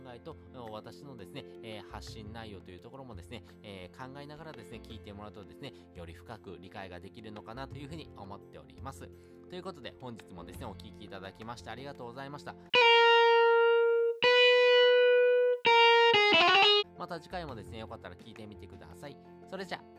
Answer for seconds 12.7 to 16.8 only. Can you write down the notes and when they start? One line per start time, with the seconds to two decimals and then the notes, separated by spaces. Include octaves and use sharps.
12.75 B4
12.81 A#4
14.24 B4
15.66 A#4
16.14 G#4
16.34 E4
16.40 F4
16.48 F#4
16.54 G4
16.62 G#4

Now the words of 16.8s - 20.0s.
また次回もですね、よかったら聞いてみてください。それじゃあ、